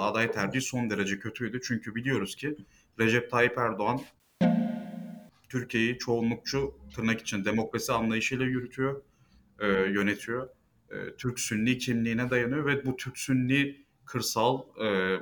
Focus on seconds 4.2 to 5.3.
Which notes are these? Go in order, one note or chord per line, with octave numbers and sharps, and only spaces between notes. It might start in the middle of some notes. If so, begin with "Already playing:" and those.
F3 G#3 A#3